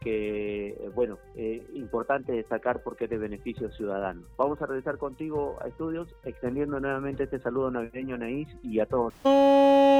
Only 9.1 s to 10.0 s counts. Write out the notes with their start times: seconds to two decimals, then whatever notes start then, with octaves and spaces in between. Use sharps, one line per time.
9.25 C#4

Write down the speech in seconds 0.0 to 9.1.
que eh, bueno eh, importante destacar porque es de beneficio ciudadano. Vamos a regresar contigo a estudios extendiendo nuevamente este saludo navideño Anaís y a todos